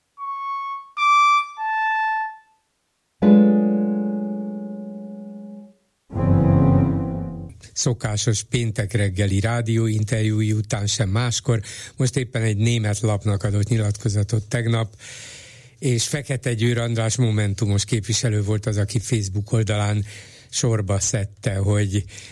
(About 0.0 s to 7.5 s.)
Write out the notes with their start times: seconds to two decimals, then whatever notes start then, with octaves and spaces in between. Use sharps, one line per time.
0.20 C#6
0.98 D6
1.60 A5
3.22 F#3 G#3 A3 D4 F4 B4
6.12 F#1 G2 C#3 E3 B3 C4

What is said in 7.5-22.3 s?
szokásos péntek reggeli rádióinterjúi után, sem máskor. Most éppen egy német lapnak adott nyilatkozatot tegnap, és Fekete Győr András Momentumos képviselő volt az, aki Facebook oldalán sorba szedte, hogy